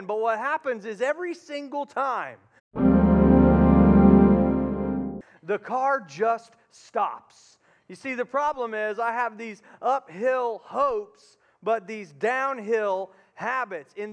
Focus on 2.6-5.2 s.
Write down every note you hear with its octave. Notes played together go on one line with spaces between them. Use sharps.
D2 F3 G3 G#3 A#3 C4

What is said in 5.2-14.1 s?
the car just stops. You see, the problem is I have these uphill hopes, but these downhill habits, in